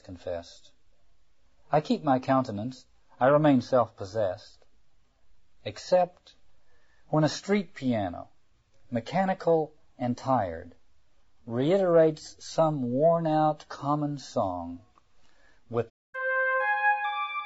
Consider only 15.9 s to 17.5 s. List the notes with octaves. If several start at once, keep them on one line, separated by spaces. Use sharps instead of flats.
C5
G#5
D6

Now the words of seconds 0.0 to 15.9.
confessed. I keep my countenance, I remain self-possessed, except when a street piano, mechanical and tired, reiterates some worn out common song with